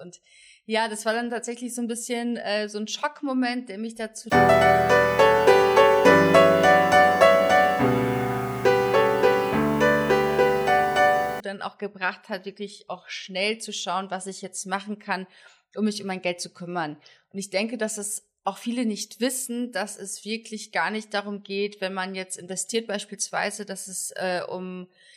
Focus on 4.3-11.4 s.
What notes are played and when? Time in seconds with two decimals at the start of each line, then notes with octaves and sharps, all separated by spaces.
4.32 E2 B2 G3 D5 F#5
4.49 E5
4.61 D5 F#5
4.89 B4 D5
5.19 A4 C#5
5.47 G4 B4
5.76 A4 C#5
6.05 F#2 E3 G3 B4 D5
6.34 C#5 E5
6.63 D5 F#5
6.92 D5 F#5
7.21 C#5 E5
7.49 D5 F#5
7.79 C#2 B2 G3
8.65 G4 B4
8.94 A4 C#5
9.23 G4 B4
9.52 D2 D3 A3
9.81 B4 D5
10.09 G4 B4
10.39 G4 B4
10.67 D5 F#5
10.96 D5 F#5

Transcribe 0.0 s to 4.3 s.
Und ja, das war dann tatsächlich so ein bisschen äh, so ein Schockmoment, der mich dazu